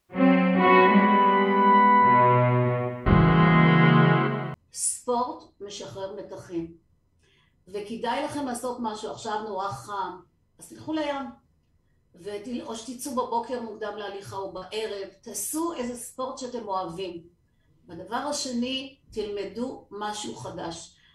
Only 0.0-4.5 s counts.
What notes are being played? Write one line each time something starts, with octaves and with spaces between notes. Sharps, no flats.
F#3 C4
B3 C#4 F#4 F#5 B5
G3 G#3
B2
C#3 E3 G3 G#3 A#3 E4 F#4 C5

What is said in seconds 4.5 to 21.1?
ספורט משחרר מתחים. וכדאי לכם לעשות משהו עכשיו נורא חם, אז תלכו לים. ותל... או שתצאו בבוקר מוקדם להליכה או בערב, תעשו איזה ספורט שאתם אוהבים. והדבר השני, תלמדו משהו חדש.